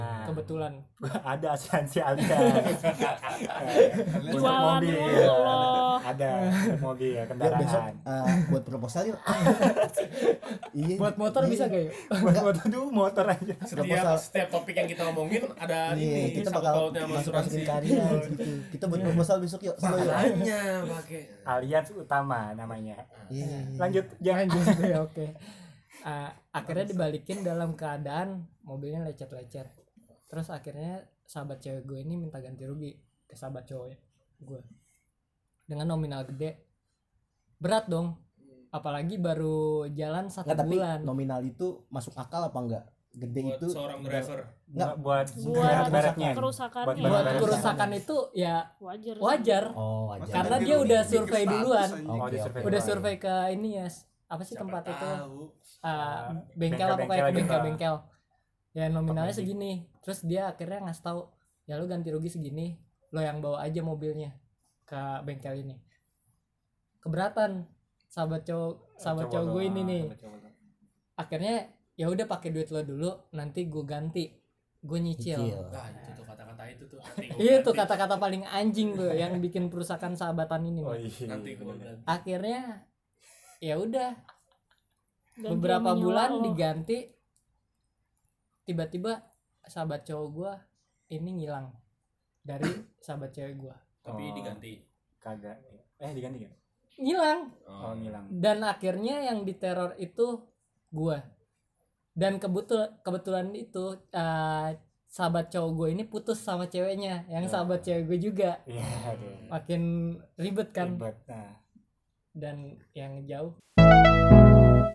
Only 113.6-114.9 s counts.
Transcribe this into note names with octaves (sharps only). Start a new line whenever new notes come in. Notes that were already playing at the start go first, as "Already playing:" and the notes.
A1 A2 E3 E5
F#5
E5
B1 B2 G#3